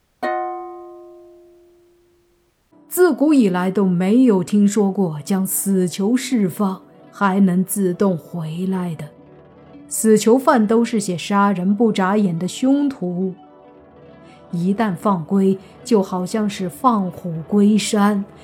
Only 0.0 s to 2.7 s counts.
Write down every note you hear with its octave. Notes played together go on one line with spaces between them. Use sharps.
F4 D#5 F#5